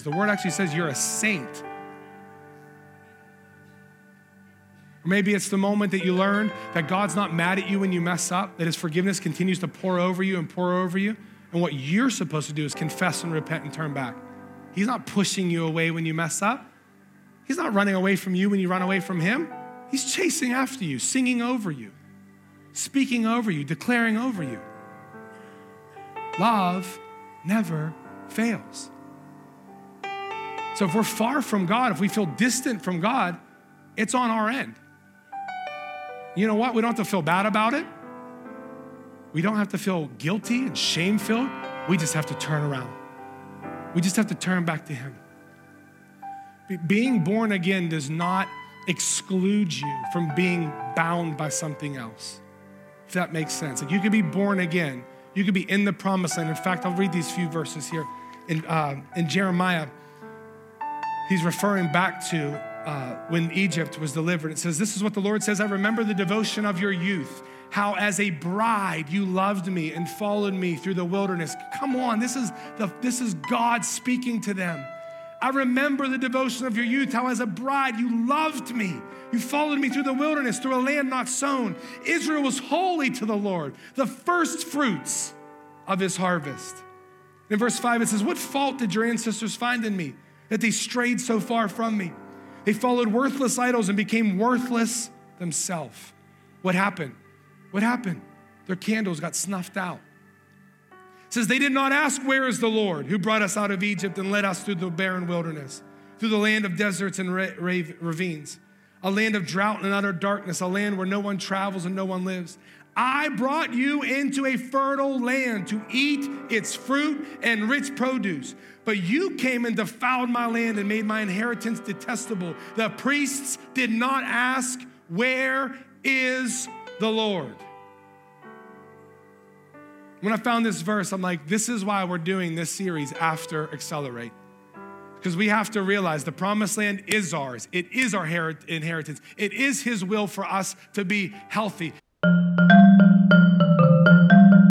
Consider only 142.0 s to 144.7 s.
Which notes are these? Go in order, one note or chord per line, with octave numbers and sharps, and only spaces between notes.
F3
F3
G3
F3
F3
E3
D3
E3
F3
G3
F3